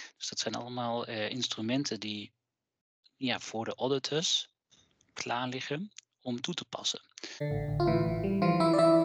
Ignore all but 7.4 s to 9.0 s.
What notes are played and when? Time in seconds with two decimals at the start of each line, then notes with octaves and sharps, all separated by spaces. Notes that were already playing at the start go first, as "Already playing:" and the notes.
Already playing: D3 D4
7.51 A1
7.68 A1
7.80 F4
7.87 A2 E3 E4
8.05 A1
8.24 G3
8.42 E3 F3 F4
8.60 E3 E4 E5
8.73 D5
8.78 E3 E4 E5